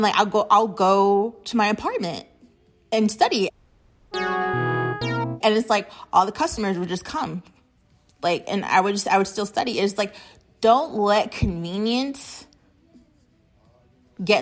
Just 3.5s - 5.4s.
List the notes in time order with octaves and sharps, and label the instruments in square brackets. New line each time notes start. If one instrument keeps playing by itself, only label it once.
[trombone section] C2 F#3 G3 [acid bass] F#4 [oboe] G#4
[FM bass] B2 [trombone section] D#3 E3
[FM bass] B2 [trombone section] A#3 C4 E4 [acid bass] A#4